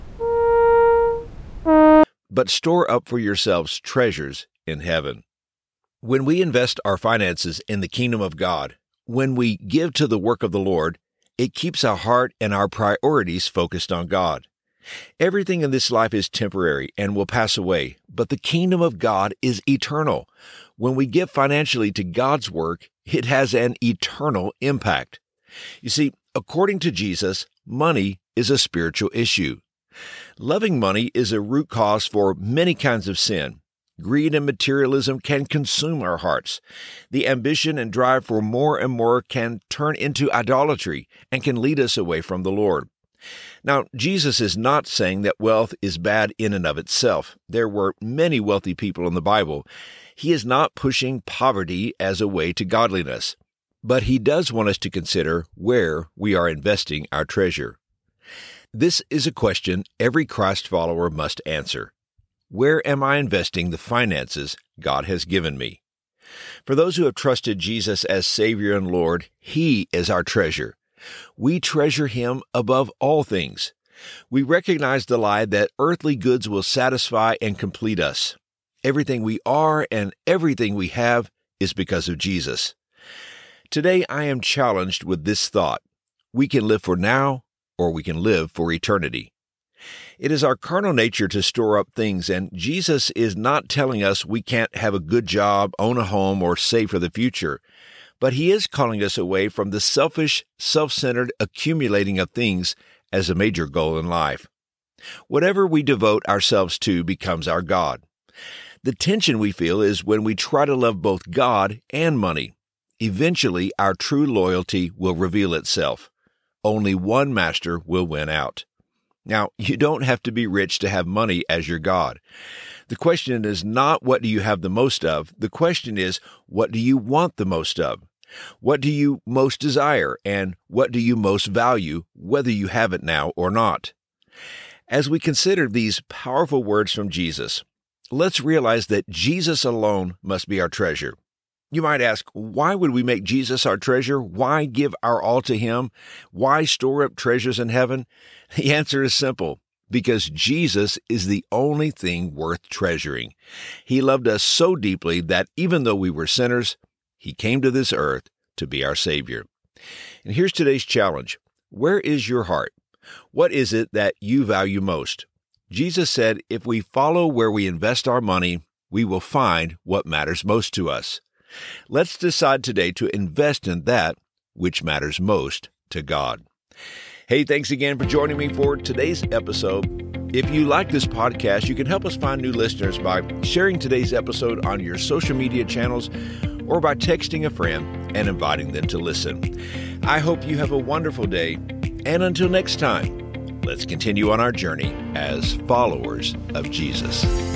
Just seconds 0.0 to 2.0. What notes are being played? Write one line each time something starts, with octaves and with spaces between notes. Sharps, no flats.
A#4
D#4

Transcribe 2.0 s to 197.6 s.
but store up for yourselves treasures in heaven. When we invest our finances in the kingdom of God, when we give to the work of the Lord, it keeps our heart and our priorities focused on God. Everything in this life is temporary and will pass away, but the kingdom of God is eternal. When we give financially to God's work, it has an eternal impact. You see, according to Jesus, money is a spiritual issue. Loving money is a root cause for many kinds of sin. Greed and materialism can consume our hearts. The ambition and drive for more and more can turn into idolatry and can lead us away from the Lord. Now, Jesus is not saying that wealth is bad in and of itself. There were many wealthy people in the Bible. He is not pushing poverty as a way to godliness. But he does want us to consider where we are investing our treasure. This is a question every Christ follower must answer. Where am I investing the finances God has given me? For those who have trusted Jesus as Savior and Lord, He is our treasure. We treasure Him above all things. We recognize the lie that earthly goods will satisfy and complete us. Everything we are and everything we have is because of Jesus. Today I am challenged with this thought. We can live for now or we can live for eternity. It is our carnal nature to store up things, and Jesus is not telling us we can't have a good job, own a home, or save for the future but he is calling us away from the selfish, self centered accumulating of things as a major goal in life. Whatever we devote ourselves to becomes our God. The tension we feel is when we try to love both God and money. Eventually, our true loyalty will reveal itself. Only one master will win out. Now, you don't have to be rich to have money as your God. The question is not what do you have the most of? The question is, what do you want the most of? What do you most desire and what do you most value, whether you have it now or not? As we consider these powerful words from Jesus, let's realize that Jesus alone must be our treasure. You might ask, why would we make Jesus our treasure? Why give our all to Him? Why store up treasures in heaven? The answer is simple because Jesus is the only thing worth treasuring. He loved us so deeply that even though we were sinners, he came to this earth to be our Savior. And here's today's challenge Where is your heart? What is it that you value most? Jesus said, if we follow where we invest our money, we will find what matters most to us. Let's decide today to invest in that which matters most to God. Hey, thanks again for joining me for today's episode. If you like this podcast, you can help us find new listeners by sharing today's episode on your social media channels or by texting a friend and inviting them to listen. I hope you have a wonderful day, and until next time, let's continue on our journey as followers of Jesus.